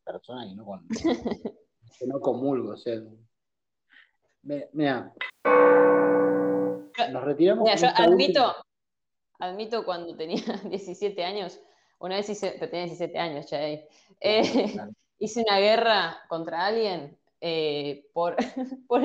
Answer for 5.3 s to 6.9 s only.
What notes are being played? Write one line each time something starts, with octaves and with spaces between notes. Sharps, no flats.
B1 D3 B4 C#5